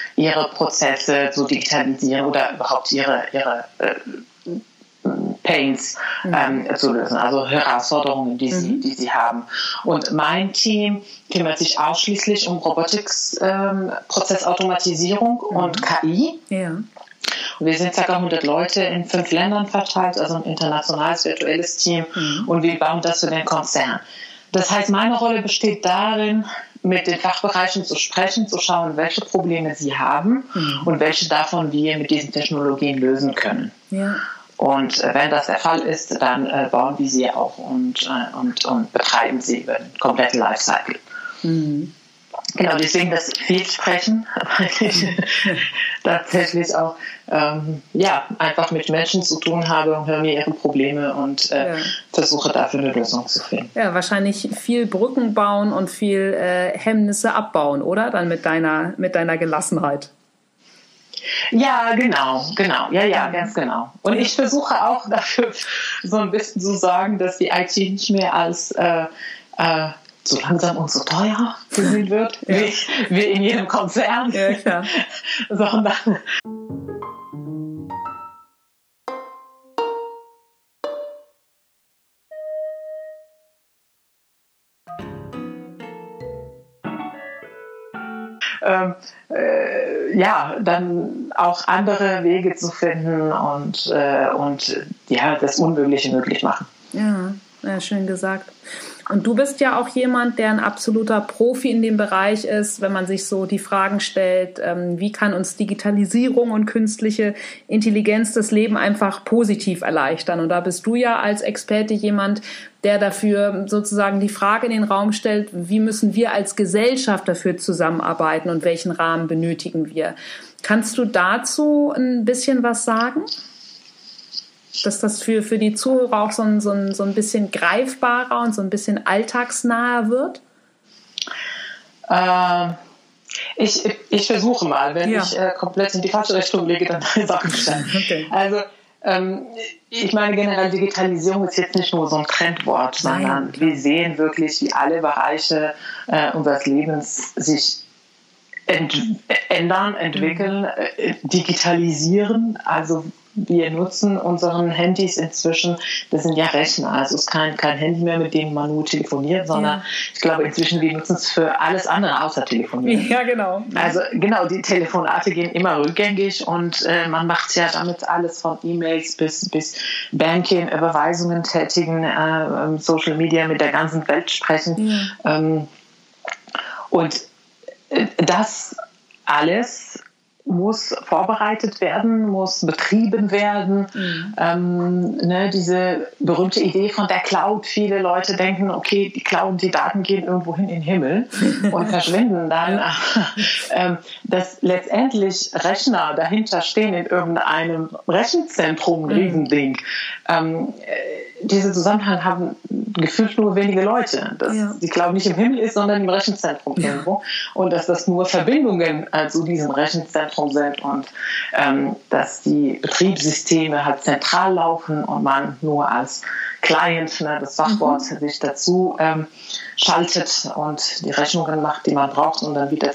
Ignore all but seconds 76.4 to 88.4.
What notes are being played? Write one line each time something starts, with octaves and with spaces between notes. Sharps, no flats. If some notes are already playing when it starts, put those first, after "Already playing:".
A3
F#1
G#4
C6
D3
D#3
F#2
A#5
E6
C4
A#4
D5
D#5
E3 F5 D#6
F#1 C#2 G#2 C#3 F3 G3
F3 B3 C#4 D#4
A#3 A4
C#2 C3 B4
F#3 A3 D#4 E5 C#6
D4 F#5 A5 C#6
C#5 D5 E5
A4 B4
A3 F#4 A4 G5 F6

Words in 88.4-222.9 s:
ähm, äh, ja, dann auch andere Wege zu finden und, äh, und ja, das Unmögliche möglich machen. Ja, ja schön gesagt. Und du bist ja auch jemand, der ein absoluter Profi in dem Bereich ist, wenn man sich so die Fragen stellt, ähm, wie kann uns Digitalisierung und künstliche Intelligenz das Leben einfach positiv erleichtern. Und da bist du ja als Experte jemand, der dafür sozusagen die Frage in den Raum stellt, wie müssen wir als Gesellschaft dafür zusammenarbeiten und welchen Rahmen benötigen wir. Kannst du dazu ein bisschen was sagen? Dass das für, für die Zuhörer auch so ein, so, ein, so ein bisschen greifbarer und so ein bisschen alltagsnaher wird? Ähm, ich, ich versuche mal. Wenn ja. ich äh, komplett in die falsche Richtung lege, dann sage ich dann. Okay. Also, ähm, ich meine, generell Digitalisierung ist jetzt nicht nur so ein Trendwort, sondern wir sehen wirklich, wie alle Bereiche äh, unseres Lebens sich ent ändern, entwickeln, äh, digitalisieren. Also wir nutzen unseren Handys inzwischen, das sind ja Rechner, also es ist kein, kein Handy mehr, mit dem man nur telefoniert, sondern ja. ich glaube inzwischen, wir nutzen es für alles andere außer telefonieren. Ja, genau. Also genau, die Telefonate gehen immer rückgängig und äh, man macht ja damit alles von E-Mails bis, bis Banking, Überweisungen tätigen, äh, ähm, Social Media mit der ganzen Welt sprechen. Ja. Ähm, und äh, das alles muss vorbereitet werden, muss betrieben werden. Mhm. Ähm, ne, diese berühmte Idee von der Cloud. Viele Leute denken, okay, die Cloud, die Daten gehen irgendwo hin in den Himmel und verschwinden dann. ähm, dass letztendlich Rechner dahinter stehen in irgendeinem Rechenzentrum, ein mhm. Riesending. Ähm, diesen Zusammenhang haben gefühlt nur wenige Leute. Dass ja. die Cloud nicht im Himmel ist, sondern im Rechenzentrum ja. irgendwo. Und dass das nur Verbindungen zu diesem Rechenzentrum sind und ähm, dass die Betriebssysteme halt zentral laufen und man nur als Client, ne, das Fachwort, mhm. sich dazu ähm, schaltet und die Rechnungen macht, die man braucht und dann wieder